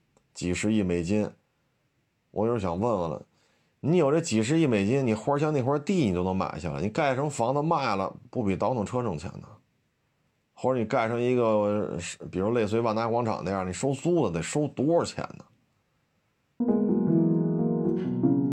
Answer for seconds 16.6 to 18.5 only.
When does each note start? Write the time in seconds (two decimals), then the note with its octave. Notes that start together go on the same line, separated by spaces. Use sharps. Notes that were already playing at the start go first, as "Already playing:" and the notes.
Already playing: A#3 B3
16.68 G#3
16.89 F#3
17.07 E3
17.58 A#3
17.85 F#3
18.04 B2
18.23 C#3